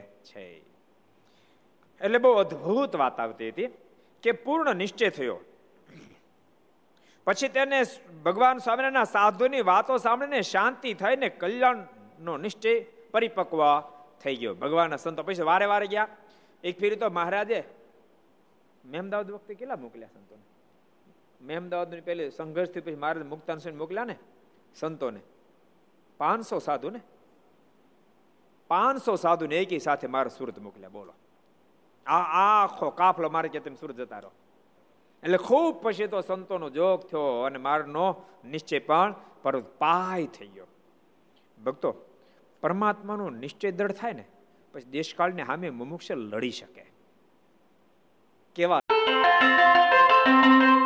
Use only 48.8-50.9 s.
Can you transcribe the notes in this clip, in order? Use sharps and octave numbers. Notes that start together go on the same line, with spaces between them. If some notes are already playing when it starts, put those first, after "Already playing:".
A4
C4
F4
C4
F4
F4
C5
A4
C4
C4
C5